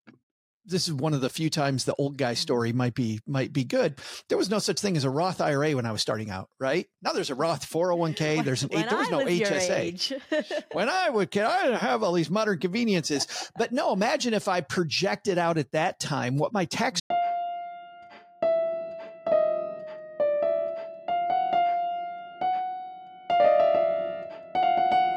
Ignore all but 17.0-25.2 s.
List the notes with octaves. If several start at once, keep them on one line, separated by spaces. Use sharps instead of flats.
F5
E5
E5
D#5
D5
E5
F5
F#5
F5
F#5
F5
D5
D#5
E5
E5
F#5
F5
F#5
F#5